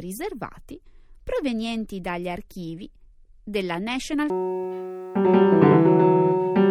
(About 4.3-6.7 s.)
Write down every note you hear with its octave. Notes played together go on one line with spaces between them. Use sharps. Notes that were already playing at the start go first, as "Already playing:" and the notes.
Already playing: F#3
G3
F#3
G3
F#3
E3
D3
E3
F#3
F#3
G3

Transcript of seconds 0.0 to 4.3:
riservati provenienti dagli archivi della National